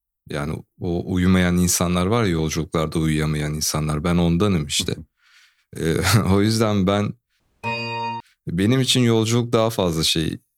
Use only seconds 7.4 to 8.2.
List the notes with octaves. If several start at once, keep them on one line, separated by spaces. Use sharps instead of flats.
A#2 A#5 D#7